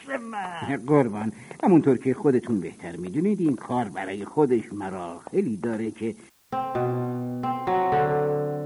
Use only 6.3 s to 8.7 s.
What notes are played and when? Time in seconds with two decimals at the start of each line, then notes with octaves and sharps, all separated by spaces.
6.52 C4
6.75 B2
7.43 C4
7.67 F#3
7.92 D3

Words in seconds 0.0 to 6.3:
من. قربان همونطور که خودتون بهتر می‌دونید این کار برای خودش مراحلی داره که